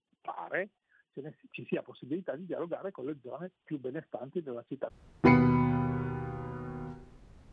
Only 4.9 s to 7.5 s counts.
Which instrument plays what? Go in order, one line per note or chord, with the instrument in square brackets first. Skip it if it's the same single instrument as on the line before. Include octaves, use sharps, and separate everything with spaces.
[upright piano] D#2 B2 B3 B5 C7 C#7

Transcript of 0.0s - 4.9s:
pare ci sia possibilità di dialogare con le zone più benestanti della città.